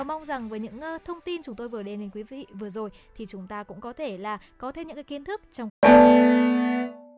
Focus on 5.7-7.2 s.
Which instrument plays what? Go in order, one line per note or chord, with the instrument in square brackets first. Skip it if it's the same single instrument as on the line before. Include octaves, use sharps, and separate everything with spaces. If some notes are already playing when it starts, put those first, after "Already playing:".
[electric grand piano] A3 B3 [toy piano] D5 G#5 A5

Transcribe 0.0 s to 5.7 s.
và mong rằng với những thông tin chúng tôi vừa đem đến quý vị vừa rồi thì chúng ta cũng có thể là có thêm những cái kiến thức trong